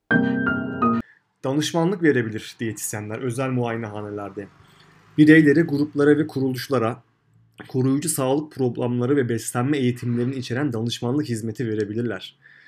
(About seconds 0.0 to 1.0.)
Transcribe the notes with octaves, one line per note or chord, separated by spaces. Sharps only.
C3 G3 A#3 G6
F6
A#2 A#3 D#6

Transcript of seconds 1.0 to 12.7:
Danışmanlık verebilir diyetisyenler özel muayenehanelerde. Bireylere, gruplara ve kuruluşlara koruyucu sağlık programları ve beslenme eğitimlerini içeren danışmanlık hizmeti verebilirler.